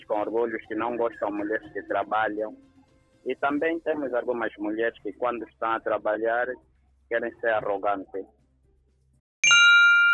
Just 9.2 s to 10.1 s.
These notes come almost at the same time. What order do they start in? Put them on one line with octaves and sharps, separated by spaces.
D7 F7 F6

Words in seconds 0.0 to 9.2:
com orgulhos que não gostam de mulheres que trabalham. E também temos algumas mulheres que, quando estão a trabalhar, querem ser arrogantes.